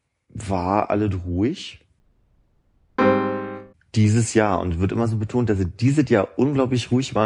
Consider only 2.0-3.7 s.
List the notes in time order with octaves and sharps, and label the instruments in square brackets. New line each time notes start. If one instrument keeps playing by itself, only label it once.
[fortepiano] G#2 G3 C4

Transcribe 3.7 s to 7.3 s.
dieses Jahr und wird immer so betont, dass es dieses Jahr unglaublich ruhig war.